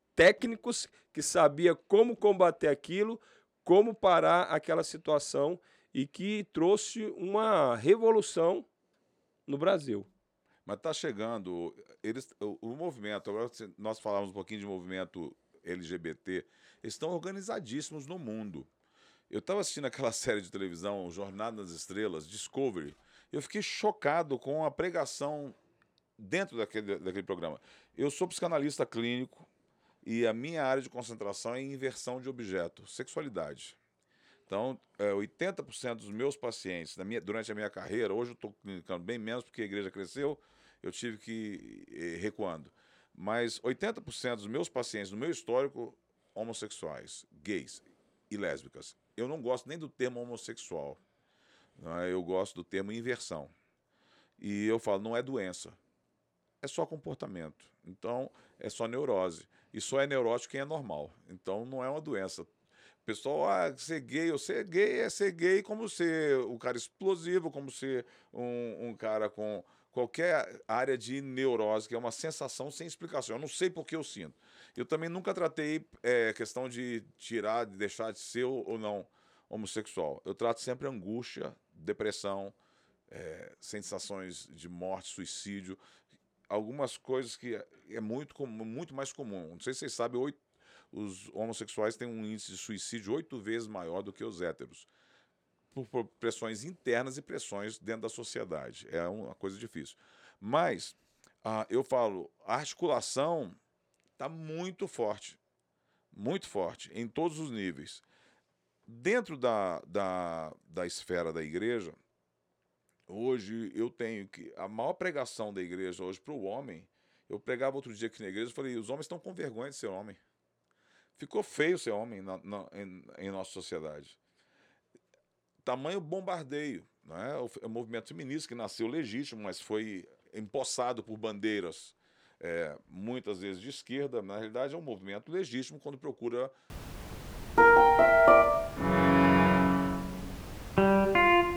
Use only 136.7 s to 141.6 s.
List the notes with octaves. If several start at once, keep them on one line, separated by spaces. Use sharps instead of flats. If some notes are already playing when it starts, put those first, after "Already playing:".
A#4
G5
E5
D5
F#2 C#3 E3
G3
F4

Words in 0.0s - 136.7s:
técnicos, que sabia como combater aquilo, como parar aquela situação e que trouxe uma revolução no Brasil. Mas está chegando, eles, o, o, movimento, agora nós falamos um pouquinho de movimento LGBT, eles estão organizadíssimos no mundo. Eu estava assistindo aquela série de televisão, Jornada nas Estrelas, Discovery, eu fiquei chocado com a pregação dentro daquele, daquele programa. Eu sou psicanalista clínico e a minha área de concentração é inversão de objeto, sexualidade. Então, é, 80% dos meus pacientes minha, durante a minha carreira, hoje eu estou clinicando bem menos porque a igreja cresceu, eu tive que ir recuando. Mas 80% dos meus pacientes no meu histórico, homossexuais, gays e lésbicas. Eu não gosto nem do termo homossexual. Né? Eu gosto do termo inversão. E eu falo, não é doença. É só comportamento. Então, é só neurose. E só é neurótico quem é normal. Então, não é uma doença pessoal, ah, ser gay, ou ser gay é ser gay como ser um cara explosivo, como ser um, um cara com qualquer área de neurose, que é uma sensação sem explicação. Eu não sei por que eu sinto. Eu também nunca tratei é, questão de tirar, de deixar de ser ou não homossexual. Eu trato sempre angústia, depressão, é, sensações de morte, suicídio, algumas coisas que é muito, muito mais comum. Não sei se vocês sabem, oito os homossexuais têm um índice de suicídio oito vezes maior do que os héteros. Por pressões internas e pressões dentro da sociedade. É uma coisa difícil. Mas, ah, eu falo, a articulação está muito forte. Muito forte, em todos os níveis. Dentro da, da, da esfera da igreja, hoje eu tenho que. A maior pregação da igreja hoje para o homem, eu pregava outro dia aqui na igreja e falei: os homens estão com vergonha de ser homem. Ficou feio ser homem na, na, em, em, nossa sociedade. Tamanho bombardeio. Né? O, o movimento feminista que nasceu legítimo, mas foi empossado por bandeiras, é, muitas vezes de esquerda. Na realidade, é um movimento legítimo quando procura